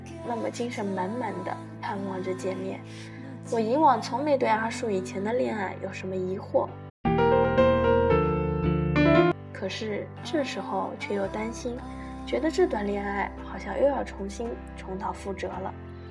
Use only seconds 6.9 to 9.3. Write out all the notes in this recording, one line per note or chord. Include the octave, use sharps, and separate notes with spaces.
E1 E2 E3 A#3 G4
A#4
C5
A#4
E1 E2 E3 A#3 C5
A#4
D2 D3 F3 A4
D2 D3 F3
D4
E4
E3 F4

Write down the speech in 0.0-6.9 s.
那么精神满满的盼望着见面。我以往从没对阿树以前的恋爱有什么疑惑，